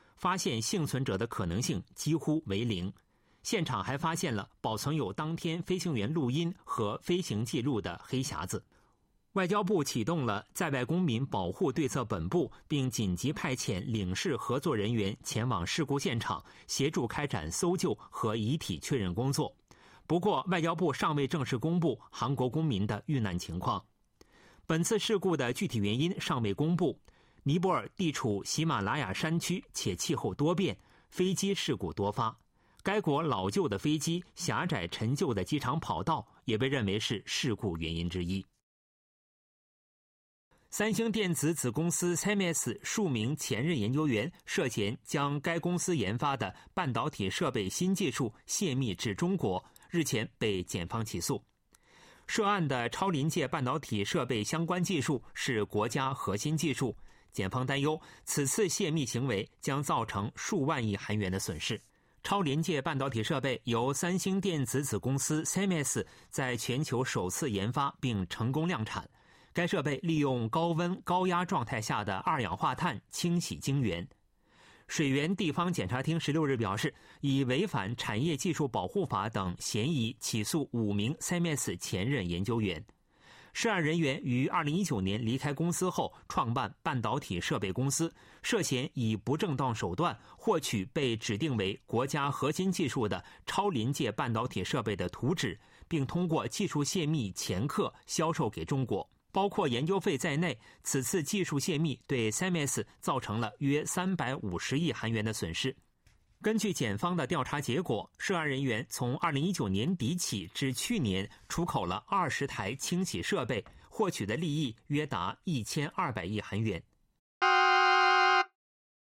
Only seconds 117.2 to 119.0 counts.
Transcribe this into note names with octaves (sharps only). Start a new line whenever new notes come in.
F#4 G5 C6 D#6 F6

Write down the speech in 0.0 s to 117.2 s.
发现幸存者的可能性几乎为零。现场还发现了保存有当天飞行员录音和飞行记录的黑匣子。外交部启动了在外公民保护对策本部，并紧急派遣领事合作人员前往事故现场，协助开展搜救和遗体确认工作。不过，外交部尚未正式公布韩国公民的遇难情况。本次事故的具体原因尚未公布。尼泊尔地处喜马拉雅山区，且气候多变，飞机事故多发。该国老旧的飞机、狭窄陈旧的机场跑道也被认为是事故原因之一。三星电子子公司 s e m s 数名前任研究员涉嫌将该公司研发的半导体设备新技术泄密至中国，日前被检方起诉。涉案的超临界半导体设备相关技术是国家核心技术，检方担忧此次泄密行为将造成数万亿韩元的损失。超临界半导体设备由三星电子子公司 CMS 在全球首次研发并成功量产。该设备利用高温高压状态下的二氧化碳清洗晶圆。水源地方检察厅十六日表示，以违反产业技术保护法等嫌疑起诉五名 CMS 前任研究员。涉案人员于二零一九年离开公司后，创办半导体设备公司，涉嫌以不正当手段获取被指定为国家核心技术的超临界半导体设备的图纸，并通过技术泄密掮客销售给中国。包括研究费在内，此次技术泄密对 SMS 造成了约三百五十亿韩元的损失。根据检方的调查结果，涉案人员从二零一九年底起至去年出口了二十台清洗设备，获取的利益约达一千二百亿韩元。